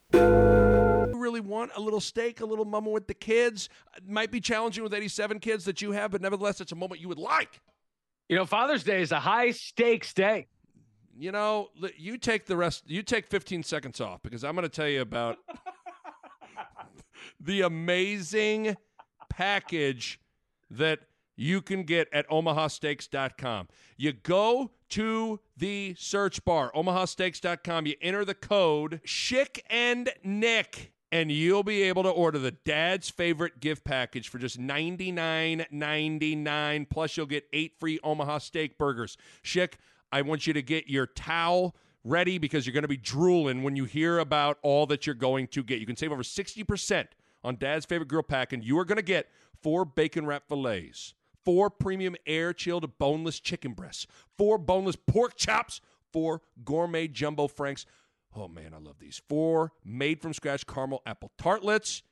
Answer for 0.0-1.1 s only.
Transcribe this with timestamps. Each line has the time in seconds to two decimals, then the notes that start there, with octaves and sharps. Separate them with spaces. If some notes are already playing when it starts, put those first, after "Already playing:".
0.14 G#1 G#3 F4 A4 B4 F5